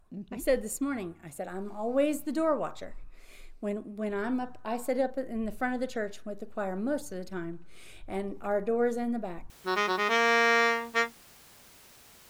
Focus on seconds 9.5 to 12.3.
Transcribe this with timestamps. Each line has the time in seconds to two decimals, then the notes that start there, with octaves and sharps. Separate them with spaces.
9.66 F#3
9.76 G#3
9.87 F#3
9.98 G#3
10.09 A#3
10.95 A#3